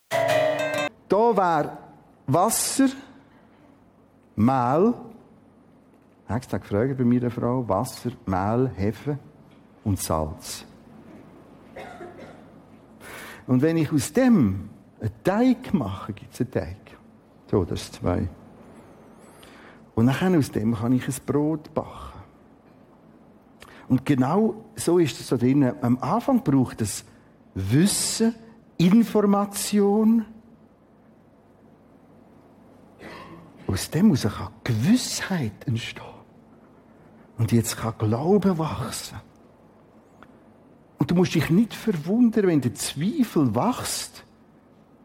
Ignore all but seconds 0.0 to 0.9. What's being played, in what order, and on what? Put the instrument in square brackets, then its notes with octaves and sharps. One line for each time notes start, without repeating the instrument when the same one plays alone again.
[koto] A#2 C#3 [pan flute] E5
[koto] D3 B4 G#5 [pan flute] D#5
[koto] C5
D3 C5